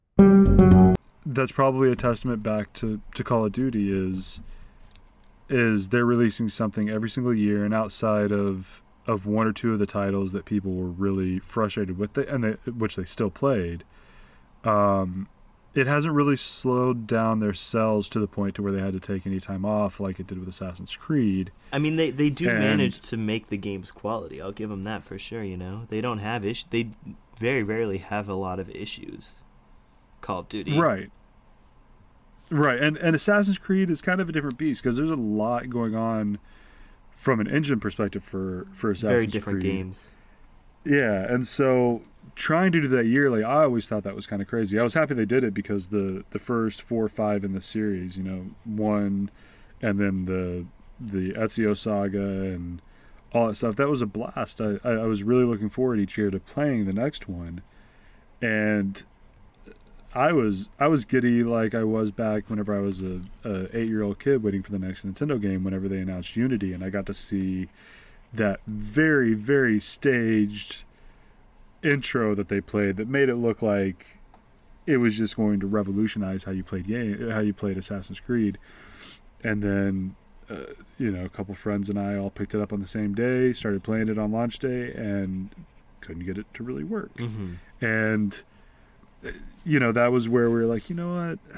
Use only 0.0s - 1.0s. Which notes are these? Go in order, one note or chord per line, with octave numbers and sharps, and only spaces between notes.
G3
F#1
F#3
F#2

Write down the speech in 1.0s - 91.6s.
that's probably a testament back to to Call of Duty is is they're releasing something every single year and outside of of one or two of the titles that people were really frustrated with the, and they, which they still played um it hasn't really slowed down their sales to the point to where they had to take any time off like it did with Assassin's Creed I mean, they they do And- manage to make the game's quality. I'll give them that for sure. You know, they don't have ish. They very rarely have a lot of issues. Call of Duty, Right. Right. And and Assassin's Creed is kind of a different beast because there's a lot going on from an engine perspective for for Assassin's Creed. Very different Creed. games. Yeah, and so trying to do that yearly, I always thought that was kind of crazy. I was happy they did it because the the first four or five in the series, you know, one, and then the the Ezio saga and all that stuff. That was a blast. I, I, was really looking forward each year to playing the next one, and I was I was giddy like I was back whenever I was a, a eight year old kid waiting for the next Nintendo game whenever they announced Unity, and I got to see that very very staged intro that they played that made it look like it was just going to revolutionize how you played game how you played Assassin's Creed. And then uh, you know a couple friends and I all picked it up on the same day started playing it on launch day and couldn't get it to really work. Hmm and you know that was where we were like you know what?